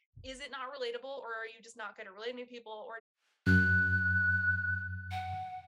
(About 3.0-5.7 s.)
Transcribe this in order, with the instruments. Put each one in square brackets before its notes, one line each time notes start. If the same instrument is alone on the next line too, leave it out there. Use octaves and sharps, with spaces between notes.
[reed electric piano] F#2 [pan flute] F#6
[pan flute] F#5